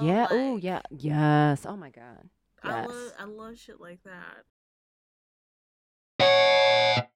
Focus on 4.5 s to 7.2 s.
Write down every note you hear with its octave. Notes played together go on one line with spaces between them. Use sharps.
C#5 D#5 F#5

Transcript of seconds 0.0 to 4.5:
yeah. Oh, yeah. Yes. Oh my god. I love I love shit like that.